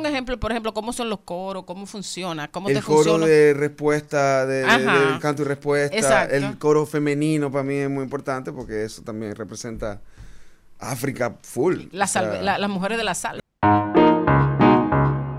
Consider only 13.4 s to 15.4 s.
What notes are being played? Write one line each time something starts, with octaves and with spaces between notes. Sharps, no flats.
G#2
F3 A#3 D#4
C#2
B2 G#3 D#4 F#4
C#2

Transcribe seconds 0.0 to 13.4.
un ejemplo, por ejemplo, cómo son los coros, cómo funciona, cómo el te coro funciona. de respuesta, de, de- Ajá. de canto y respuesta, Exacto. el coro femenino para mí es muy importante porque eso también representa África full. La O sea, salve- la- las mujeres de la salve.